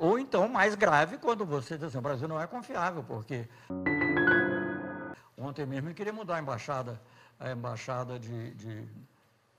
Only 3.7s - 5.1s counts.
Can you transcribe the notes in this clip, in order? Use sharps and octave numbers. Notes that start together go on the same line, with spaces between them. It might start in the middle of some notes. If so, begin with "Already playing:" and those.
Already playing: F#2
D3 B6
B6
D3
G#6
F#6
G#6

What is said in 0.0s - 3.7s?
Ou então, mais grave, quando você diz assim, o Brasil não é confiável, porque